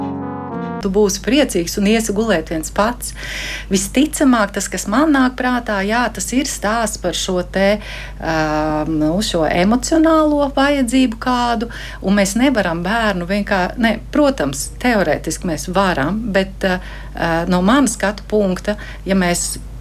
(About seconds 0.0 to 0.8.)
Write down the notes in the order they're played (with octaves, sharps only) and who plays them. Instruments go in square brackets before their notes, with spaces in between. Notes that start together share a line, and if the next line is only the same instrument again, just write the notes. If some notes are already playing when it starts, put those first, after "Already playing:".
Already playing: [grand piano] F#2 C#3 G#3 C#4
[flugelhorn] B3
[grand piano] F2 F3 B3 F4 [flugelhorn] A#3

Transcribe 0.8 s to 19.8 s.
tu būsi priecīgs un iesi gulēt viens pats. Visticamāk, tas, kas man nāk prātā, jā, tas ir stāsts par šo te um, nu, šo emocionālo vajadzību kādu, un mēs nevaram bērnu vienkārši, ne, protams, teorētiski mēs varam, bet uh, no manas skatu punkta, ja mēs